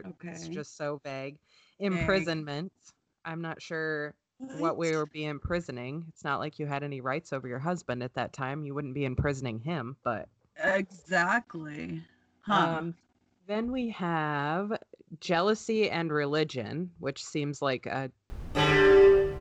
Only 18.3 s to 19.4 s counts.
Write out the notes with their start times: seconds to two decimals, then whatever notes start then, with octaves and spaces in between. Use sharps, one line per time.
18.55 G#2 D3 G3